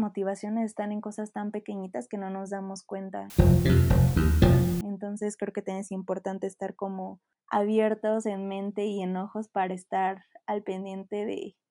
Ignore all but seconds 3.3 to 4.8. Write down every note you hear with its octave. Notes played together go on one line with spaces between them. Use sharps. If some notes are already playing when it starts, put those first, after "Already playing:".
F1 F3
F2 C3
F1
D#2
F1 F3